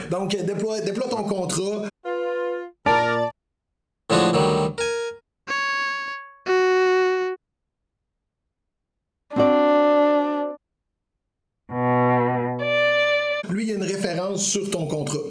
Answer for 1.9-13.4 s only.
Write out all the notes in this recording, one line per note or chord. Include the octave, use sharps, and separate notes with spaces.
F4 B4
A#2 A#4 D5 A5
A2 D3 F3 G#3 D4 F#4
D2 D#3 F#3 G3
A#4 G#5
C#5
F#4
C4 D4 F#4 D5
B2
D5